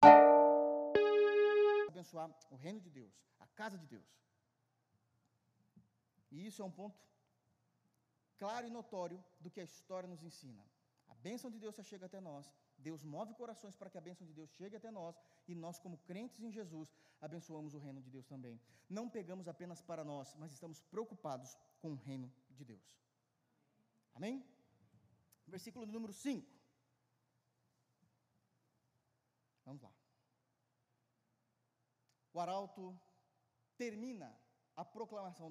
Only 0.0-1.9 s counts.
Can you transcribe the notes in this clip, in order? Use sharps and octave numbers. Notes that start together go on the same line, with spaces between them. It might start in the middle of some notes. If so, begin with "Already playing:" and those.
D4 A#4 D#5 E5 F#5 A5
G#4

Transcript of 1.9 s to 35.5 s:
abençoar o reino de Deus, a casa de Deus. E isso é um ponto claro e notório do que a história nos ensina. A bênção de Deus chega até nós. Deus move corações para que a bênção de Deus chegue até nós e nós, como crentes em Jesus, abençoamos o reino de Deus também. Não pegamos apenas para nós, mas estamos preocupados com o reino de Deus. Amém? Versículo número 5. Vamos lá. O arauto termina a proclamação